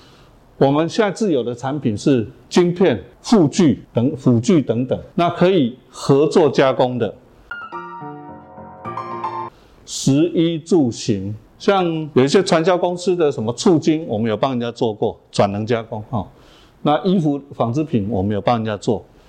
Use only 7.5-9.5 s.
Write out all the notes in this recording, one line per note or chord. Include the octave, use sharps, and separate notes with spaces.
F6
E6
F3 A#5 D6
D3
F1
F1
A#1 D6
C6
A#2 A#5
A5 C6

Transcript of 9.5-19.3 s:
食衣住行，像有一些传销公司的什么促金，我们有帮人家做过转能加工哈。那衣服纺织品我们有帮人家做，